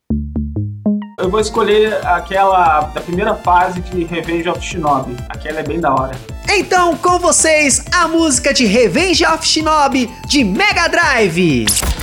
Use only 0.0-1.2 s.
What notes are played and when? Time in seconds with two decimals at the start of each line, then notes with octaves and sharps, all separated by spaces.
0.10 D2
0.36 D2
0.56 G#2
0.86 G#3
1.02 A#5